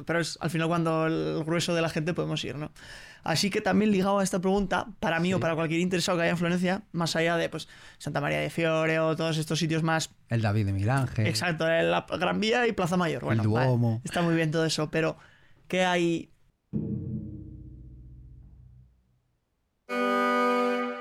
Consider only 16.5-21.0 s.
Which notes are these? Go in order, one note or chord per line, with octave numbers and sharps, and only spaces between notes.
F#1 B1
G3 B3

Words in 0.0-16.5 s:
Pero es al final cuando el grueso de la gente podemos ir, ¿no? Así que también ligado a esta pregunta, para mí o para cualquier interesado que haya en Florencia, más allá de pues Santa María de Fiore o todos estos sitios más El David de Miguel Ángel. Exacto, la Gran Vía y Plaza Mayor. Bueno, Duomo. vale, está muy bien todo eso, pero ¿qué hay